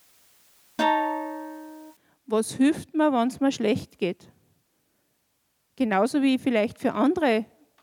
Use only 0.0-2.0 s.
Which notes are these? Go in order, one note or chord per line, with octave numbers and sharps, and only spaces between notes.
D#4 C#5 A5 A#5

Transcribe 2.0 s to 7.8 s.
was hilft mir, wenn es mir schlecht geht. Genauso wie vielleicht für andere